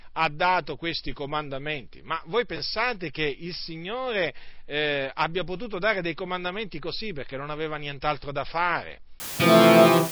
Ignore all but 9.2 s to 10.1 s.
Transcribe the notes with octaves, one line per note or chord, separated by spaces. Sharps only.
C3 E3 F3 A3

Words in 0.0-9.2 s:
ha dato questi comandamenti, ma voi pensate che il Signore eh, abbia potuto dare dei comandamenti così perché non aveva nient'altro da fare,